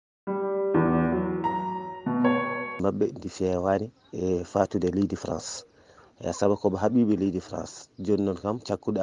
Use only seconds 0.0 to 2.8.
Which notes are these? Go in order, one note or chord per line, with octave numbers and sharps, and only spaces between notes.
G3
E2
F#3
A#5
B2
C#5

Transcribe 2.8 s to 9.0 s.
mabɓe ndi fewani e fatude leydi france. E saabu koɓe haaɓiɓe leydi france. Joni noon kam cakkuɗo